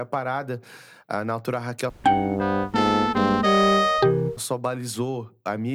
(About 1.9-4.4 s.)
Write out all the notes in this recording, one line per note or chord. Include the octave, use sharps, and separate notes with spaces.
G2 C#4 D#4 F#5 G5
B3 C5
G#2 A#3 B3 F4 A4
G2 G#3 A#3 C4 G#4
G3 A#4 C#5 D#5 F#5
C3 E3 G4 A#4